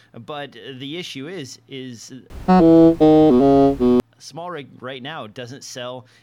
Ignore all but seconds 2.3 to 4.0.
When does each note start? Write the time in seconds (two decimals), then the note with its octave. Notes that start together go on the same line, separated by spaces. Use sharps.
2.48 F#3
2.60 E3
3.00 D#3
3.30 B2
3.40 C#3
3.80 B2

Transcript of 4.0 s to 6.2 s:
SmallRig right now doesn't sell